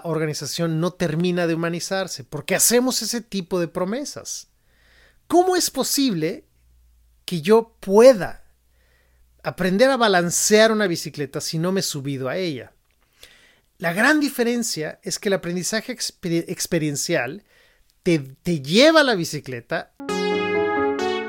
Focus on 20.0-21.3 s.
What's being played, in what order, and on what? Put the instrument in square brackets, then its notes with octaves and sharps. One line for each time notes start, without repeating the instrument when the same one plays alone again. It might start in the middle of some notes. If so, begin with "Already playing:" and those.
Already playing: [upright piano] C#4
[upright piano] F#3 [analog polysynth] G#4
[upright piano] G#2
E4
C#4
[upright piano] A3 [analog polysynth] F#4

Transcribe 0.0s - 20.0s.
organización no termina de humanizarse, porque hacemos ese tipo de promesas. ¿Cómo es posible que yo pueda aprender a balancear una bicicleta si no me he subido a ella. La gran diferencia es que el aprendizaje experiencial te, te lleva a la bicicleta,